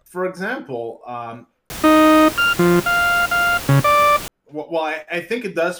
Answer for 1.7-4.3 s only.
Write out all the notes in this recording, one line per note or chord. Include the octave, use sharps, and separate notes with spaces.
D#4
F6
F3
F5
F5
C#3
D5